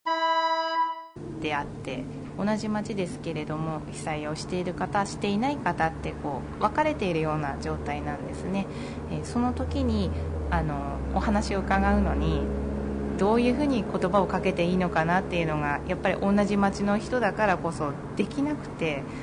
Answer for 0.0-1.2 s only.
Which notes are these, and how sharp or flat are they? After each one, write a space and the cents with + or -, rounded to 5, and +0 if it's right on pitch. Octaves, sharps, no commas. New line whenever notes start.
E4 -25 B5 +0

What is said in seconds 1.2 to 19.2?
であって同じ町ですけれども被災をしている方していない方ってこう分かれているような状態なんですね、えー、その時にあのお話を伺うのにどういうふうに言葉をかけていいのかなっていうのがやっぱり同じ町の人だからこそできなくて